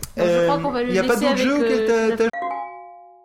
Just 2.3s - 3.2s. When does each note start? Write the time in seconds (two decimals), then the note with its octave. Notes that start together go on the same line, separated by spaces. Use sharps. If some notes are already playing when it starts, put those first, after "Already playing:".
2.33 F5
2.42 F#4
2.51 G#5